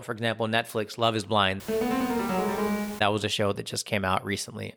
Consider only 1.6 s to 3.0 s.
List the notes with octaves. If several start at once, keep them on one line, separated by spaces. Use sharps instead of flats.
A3
B3
C4
B3
A#3
G3
F#3
G#3
G3
G#3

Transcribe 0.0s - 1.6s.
For example, Netflix, Love is Blind.